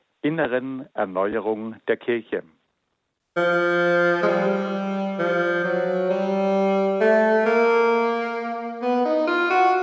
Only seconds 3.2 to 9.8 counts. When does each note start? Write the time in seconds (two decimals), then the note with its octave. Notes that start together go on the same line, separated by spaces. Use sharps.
3.37 F3
4.23 G#3
4.28 G3
5.19 F3
5.64 F#3
6.10 G3
7.01 A3
7.46 A#3
8.82 B3
9.05 D#4
9.27 F4
9.50 F#4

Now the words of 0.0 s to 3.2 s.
inneren Erneuerung der Kirche.